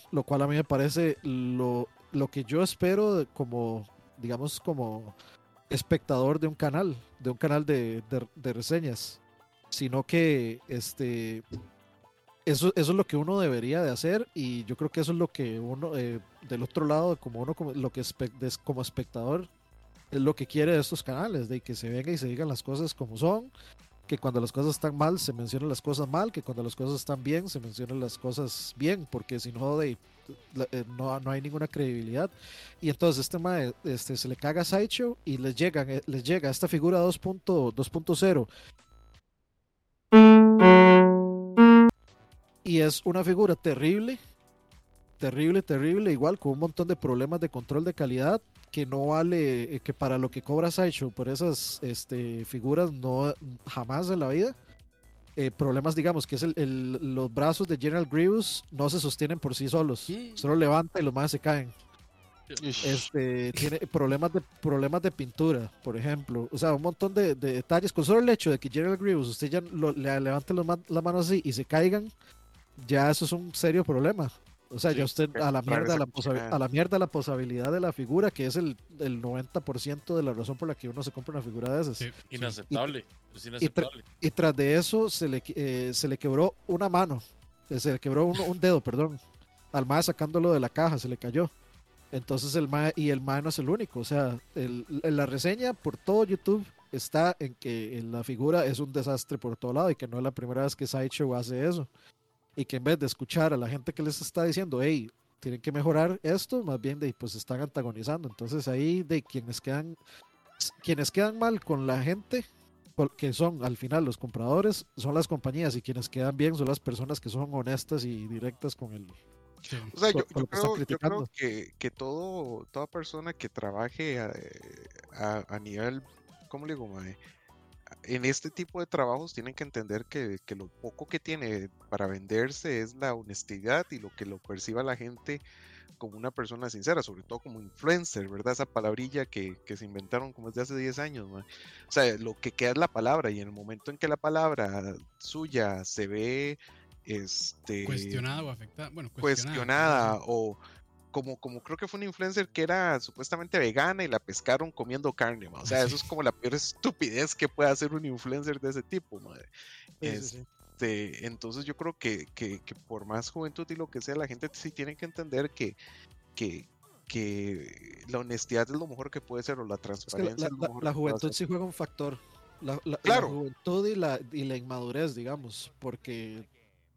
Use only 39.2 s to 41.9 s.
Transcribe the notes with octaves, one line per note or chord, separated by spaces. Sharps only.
A3
F#3
A#3